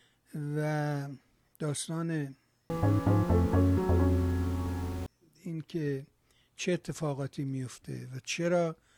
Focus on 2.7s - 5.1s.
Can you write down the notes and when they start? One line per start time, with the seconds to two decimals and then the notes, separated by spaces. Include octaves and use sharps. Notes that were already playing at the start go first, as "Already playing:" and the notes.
Already playing: E3
2.83 G#2 C#4
3.06 G#2 F3
3.29 F2 A3
3.53 F#2 C#4
3.77 F#3
3.89 F2
4.00 C#4